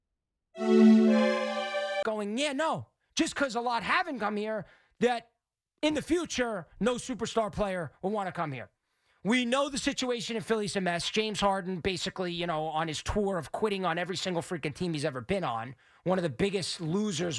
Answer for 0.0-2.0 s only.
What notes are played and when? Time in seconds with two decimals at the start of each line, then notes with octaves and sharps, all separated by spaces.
0.53 A3 F#4 E5
1.04 C5 D5 G#5 C6
1.37 D5 G5